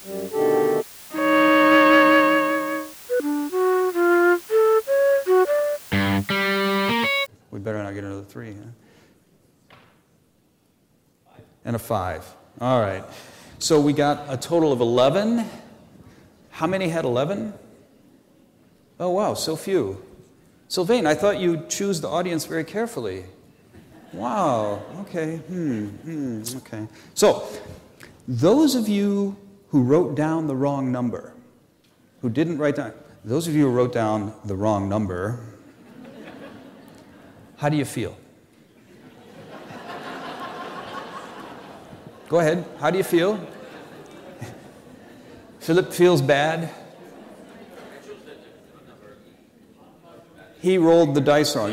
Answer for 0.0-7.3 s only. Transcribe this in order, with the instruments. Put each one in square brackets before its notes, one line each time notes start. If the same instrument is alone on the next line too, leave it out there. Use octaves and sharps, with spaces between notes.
[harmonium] F#2 G3
B2 D3 D#3 A3 G4 A4
[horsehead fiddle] D#4 C#5
[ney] B4
D4
F#4
F4
A4
C#5
F#4
D5
[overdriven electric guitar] G2
G3
A#3
C#5